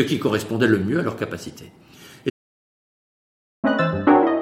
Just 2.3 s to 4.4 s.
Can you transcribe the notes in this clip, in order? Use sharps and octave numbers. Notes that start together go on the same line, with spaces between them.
A3 C4 C#4 B4 D#5 F#6
E3 C5 E6 A6
G2
C4 D4 F#4 G#4 A#4 C#5
E4 D#5